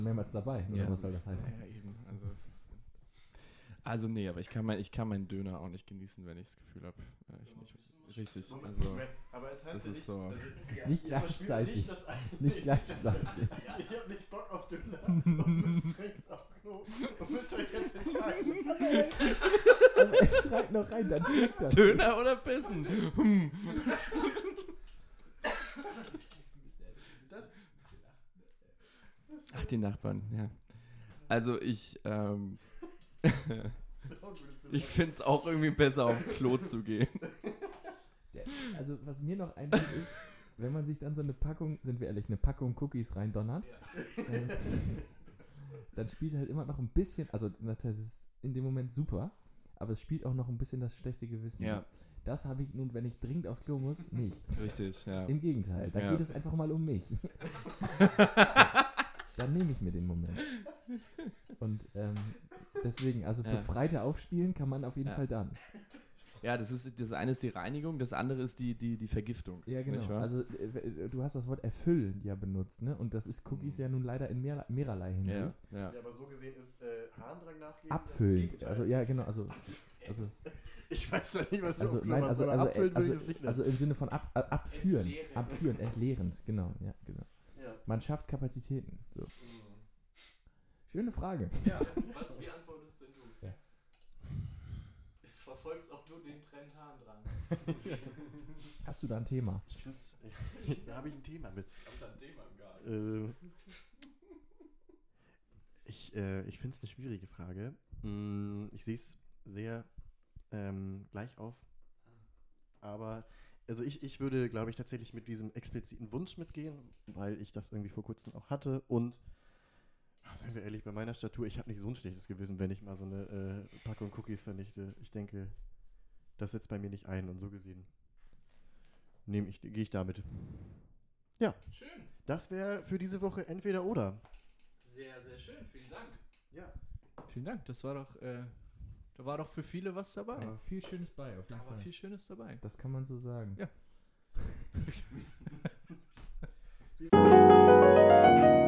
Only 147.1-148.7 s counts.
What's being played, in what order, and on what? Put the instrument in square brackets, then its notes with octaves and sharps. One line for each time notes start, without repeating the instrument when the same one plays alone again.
[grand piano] F#2 D#3 G#3 B3 G#4
G#4
F#4
G#4
B4
C#5
D#5
F5
D#2 C#3 F3 A#3 F#5
D#5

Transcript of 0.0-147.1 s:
schon mehrmals dabei, Ja. was soll das heißen? Ja, eben. Also, es also nee, aber ich kann, mein, ich kann meinen Döner auch nicht genießen, wenn ich das Gefühl habe. Ja, ich, ich, richtig. Also, aber es das ist so. Nicht gleichzeitig. Nicht gleichzeitig. Ihr habt nicht Bock auf Döner und müsst dringend auf Klo und müsst euch jetzt entscheiden. Aber er schreit noch rein, dann schmeckt das. Döner oder Bissen? Hm. Ach, die Nachbarn, ja. Also ich, ähm, ich finde es auch irgendwie besser, auf Klo zu gehen. Der, also, was mir noch einfällt ist, wenn man sich dann so eine Packung, sind wir ehrlich, eine Packung Cookies reindonnert, äh, dann spielt halt immer noch ein bisschen, also das ist in dem Moment super, aber es spielt auch noch ein bisschen das schlechte Gewissen. Ja. Das habe ich nun, wenn ich dringend aufs Klo muss, nicht. Richtig, ja. Im Gegenteil, da Ja. geht es einfach mal um mich. dann nehme ich mir den Moment. Und ähm, deswegen, also Ja. befreiter aufspielen kann man auf jeden Ja. Fall dann. Ja, das ist das eine ist die Reinigung, das andere ist die, die, die Vergiftung. Ja, genau. Also äh, du hast das Wort erfüllen ja benutzt, ne? Und das ist Cookies ja nun leider in mehr, mehrerlei ja, Hinsicht. ja. aber so gesehen ist äh, Harndrang nachgeben. Abfüllend. Also ja, genau. Also, also, Ich weiß doch nicht, was also du nein, also, also, abfüllen also, will ich das nicht also im Sinne von ab, äh, abführen. Entleeren. Abführen, entleerend, genau. Ja, genau. ja. Man schafft Kapazitäten. So. Schöne Frage. Ja, was, wie antwortest denn du? Ja. Verfolgst auch du den Trend Hahn dran? Hast du da ein Thema? Ich find's, da habe ich ein Thema mit. Hab da ein Thema im Garten. Äh, ich äh, ich finde es eine schwierige Frage. Mm, ich sehe es sehr ähm, gleich auf. Aber also ich, ich würde, glaube ich, tatsächlich mit diesem expliziten Wunsch mitgehen, weil ich das irgendwie vor kurzem auch hatte. Und seien wir ehrlich, bei meiner Statur, ich habe nicht so ein schlechtes Gewissen, wenn ich mal so eine äh, Packung Cookies vernichte. Ich denke, das setzt bei mir nicht ein und so gesehen nehme ich, gehe ich damit. Schön. Das wäre für diese Woche entweder oder. Sehr, sehr schön. Vielen Dank. Ja. Vielen Dank. Das war doch, äh, da war doch für viele was dabei. Aber viel Schönes bei, auf da war viel Schönes dabei. Das kann man so sagen. Ja. Wie